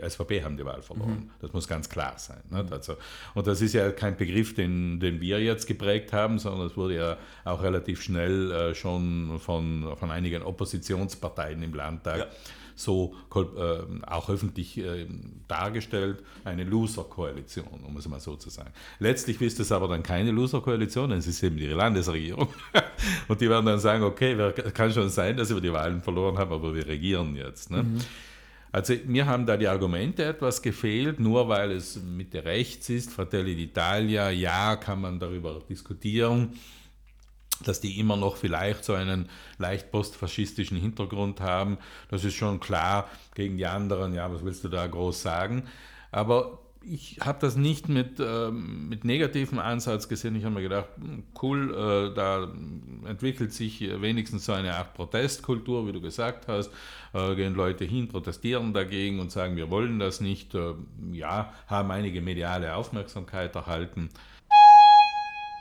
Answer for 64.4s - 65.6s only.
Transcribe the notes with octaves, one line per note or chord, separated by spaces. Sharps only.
G#5